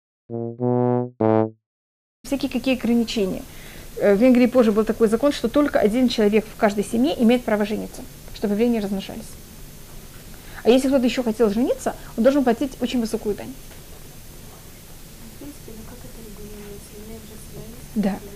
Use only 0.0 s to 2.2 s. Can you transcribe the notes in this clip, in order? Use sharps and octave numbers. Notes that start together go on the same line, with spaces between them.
A#2
B2
A2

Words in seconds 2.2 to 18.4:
всякие какие ограничения. Э, в Венгрии позже был такой закон, что только один человек в каждой семье имеет право жениться, чтобы евреи не размножались. А если кто-то еще хотел жениться, он должен платить очень высокую дань. Да.